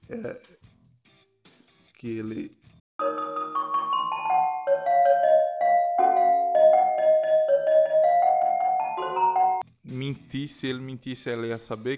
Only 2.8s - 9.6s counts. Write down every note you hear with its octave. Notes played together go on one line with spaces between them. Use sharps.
D#4 A#4 C#5 D#6
D#6
D#6
C#6
C#6
C6
A5
A5
F#5
C#5
F5
C#5
D#5
F5
C#4 F#4 A4 F#5
F5
D#5
F#5
D#5
D#5
C#5
D#5
D#5
F5
F#5
F#5
F#5
A5
F#4 A4 C5 C6
A#5
F#5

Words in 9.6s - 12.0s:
mentisse, se ele mentisse, ela ia saber